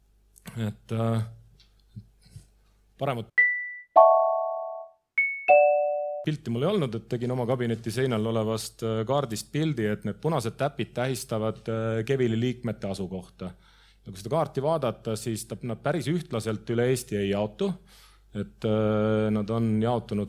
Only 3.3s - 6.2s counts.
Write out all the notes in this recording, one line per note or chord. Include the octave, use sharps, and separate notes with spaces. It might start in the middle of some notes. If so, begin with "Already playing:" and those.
B6
D#5 E5 F#5 A5 C#6
C#7
D5 F#5 E7